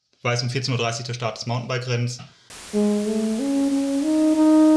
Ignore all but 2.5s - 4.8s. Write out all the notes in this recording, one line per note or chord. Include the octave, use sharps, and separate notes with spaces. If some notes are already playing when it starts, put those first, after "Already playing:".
G#3
A3
C#4
C#4
D#4
D#4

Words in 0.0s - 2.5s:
war es um 14.30 Uhr der Start des Mountainbike-Rennens.